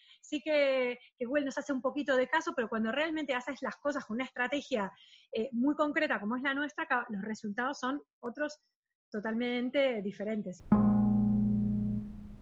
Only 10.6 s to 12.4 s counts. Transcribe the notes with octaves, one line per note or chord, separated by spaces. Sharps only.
A#1 G#3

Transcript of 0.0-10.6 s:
sí que, que Google nos hace un poquito de caso, pero cuando realmente haces las cosas con una estrategia eh, muy concreta como es la nuestra, los resultados son otros totalmente diferentes.